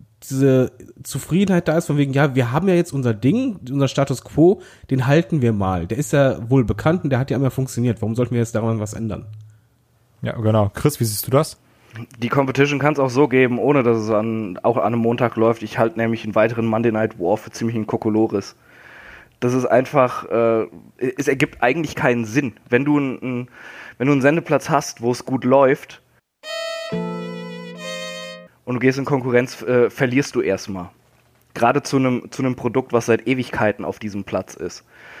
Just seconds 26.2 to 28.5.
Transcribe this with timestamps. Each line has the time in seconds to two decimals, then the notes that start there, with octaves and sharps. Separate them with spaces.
26.44 D#5 E5
26.92 F3 A#3 A4 B4
27.77 C5 D#5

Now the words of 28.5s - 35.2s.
und du gehst in Konkurrenz, äh, verlierst du erstmal. Gerade zu einem zu einem Produkt, was seit Ewigkeiten auf diesem Platz ist.